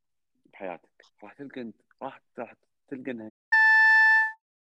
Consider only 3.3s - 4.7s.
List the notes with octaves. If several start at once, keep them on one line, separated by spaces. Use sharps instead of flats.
A5